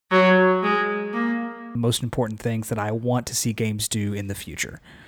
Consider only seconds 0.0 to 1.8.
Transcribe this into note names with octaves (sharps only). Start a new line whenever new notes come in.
F#3
G#3
A#3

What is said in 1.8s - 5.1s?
most important things that I want to see games do in the future.